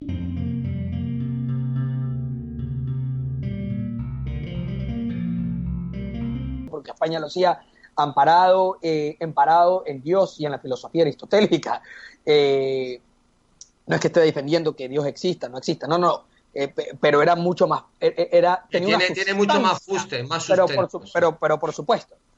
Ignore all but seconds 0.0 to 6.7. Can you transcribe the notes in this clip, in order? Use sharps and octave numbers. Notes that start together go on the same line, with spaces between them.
D4
F2 C4
C3 A#3
F2 G3
C3 A#3
C3
C3
C3
D2
D2
C3
C3
D2
A#2 G3
A#2
C2
A#2 D3
D3
F3
C2
G3
A#2 G3
A#3
A#2 F3
C2
C2
A#2 G3
A#3
C2
C4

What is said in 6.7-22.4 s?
porque España lo hacía amparado, eh, emparado en Dios y en la filosofía aristotélica. Eh, no es que esté defendiendo que Dios exista, no exista, no, no, eh, pero era mucho más, e, e, era, tenía tiene, mucho más fuste, más pero pero, pero por supuesto,